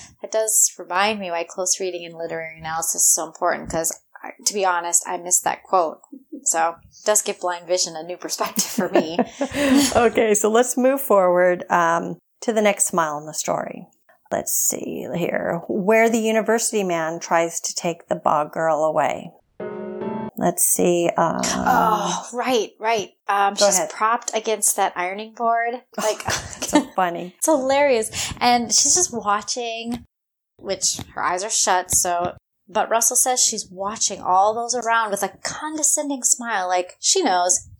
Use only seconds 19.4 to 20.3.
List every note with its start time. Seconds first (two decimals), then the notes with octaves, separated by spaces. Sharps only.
19.60 F#3 G#3
20.01 G3 A3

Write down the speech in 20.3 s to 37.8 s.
Let's see. Um, oh, right, right. Um, Go she's ahead. propped against that ironing board. Like, so funny. It's hilarious. And she's just watching, which her eyes are shut, so. But Russell says she's watching all those around with a condescending smile, like she knows